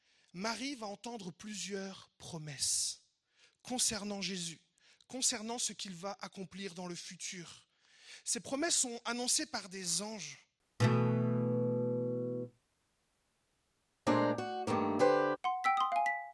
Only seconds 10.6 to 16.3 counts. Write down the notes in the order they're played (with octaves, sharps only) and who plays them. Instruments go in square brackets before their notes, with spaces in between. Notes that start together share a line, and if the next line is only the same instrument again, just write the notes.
[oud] B2 E3 A3
[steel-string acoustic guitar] A#2 G#3 A3 D4 C5 A#5
F#4
G2 D#3 A3 A#3
D3 G4 B4 C5
[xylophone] F#5 C6
G5 E6 B6
C6 D#6
F5 G#5
B6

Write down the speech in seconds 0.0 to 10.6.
Marie va entendre plusieurs promesses concernant Jésus, concernant ce qu'il va accomplir dans le futur. Ces promesses sont annoncées par des anges,